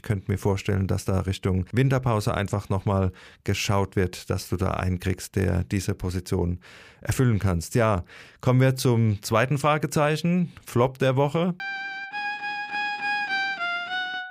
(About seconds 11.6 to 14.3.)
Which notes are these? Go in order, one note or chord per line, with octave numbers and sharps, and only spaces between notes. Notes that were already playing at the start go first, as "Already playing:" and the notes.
Already playing: G5
G#5
G#5
G#5
G#5
G5
F5
F#5